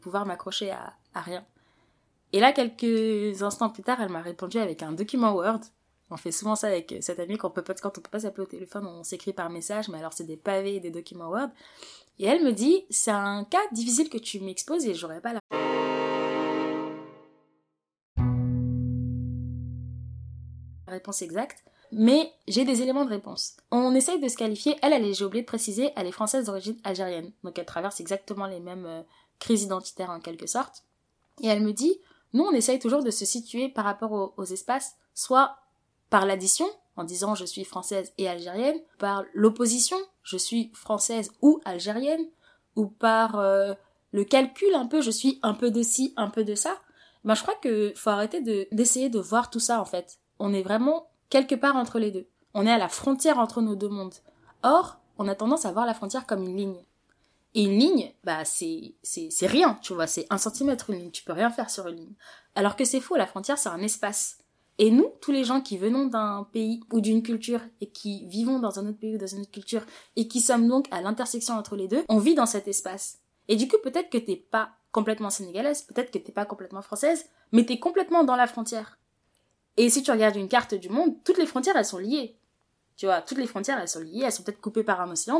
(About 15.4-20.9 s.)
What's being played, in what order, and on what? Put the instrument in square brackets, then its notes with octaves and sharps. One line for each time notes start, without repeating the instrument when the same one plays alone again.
[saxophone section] C3 D#3 A3 D#4 A#4 C5
[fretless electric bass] E2 B2 B3